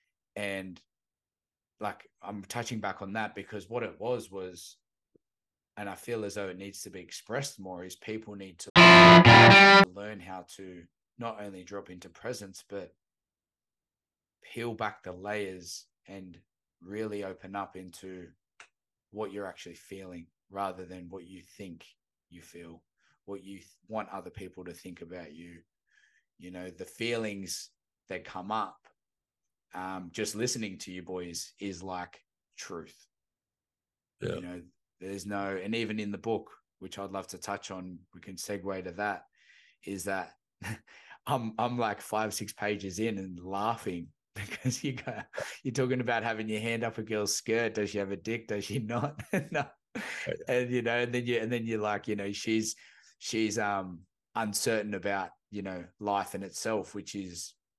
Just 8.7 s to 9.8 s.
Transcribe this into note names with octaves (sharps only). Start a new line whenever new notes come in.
F3 E4
A#2 G3
G3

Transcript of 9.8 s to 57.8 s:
learn how to not only drop into presence, but peel back the layers and really open up into what you're actually feeling rather than what you think you feel, what you want other people to think about you. You know, the feelings that come up um, just listening to you boys is like truth. Yeah. You know, there's no, and even in the book, which I'd love to touch on, we can segue to that, is that I'm I'm like five, six pages in and laughing because you go, you're talking about having your hand up a girl's skirt. Does she have a dick? Does she not? no. And you know, and then you and then you're like, you know, she's she's um uncertain about, you know, life in itself, which is